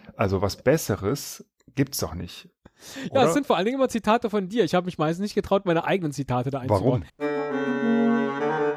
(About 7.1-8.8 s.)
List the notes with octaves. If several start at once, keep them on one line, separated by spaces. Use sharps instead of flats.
D3 D4
C#4
C#3 C4
B3
A#3
D3
D#3
D3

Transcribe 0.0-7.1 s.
also was Besseres gibt's doch nicht. Ja, es sind vor allen Dingen immer Zitate von dir. Ich habe mich meistens nicht getraut, meine eigenen Zitate da einzubauen. Warum?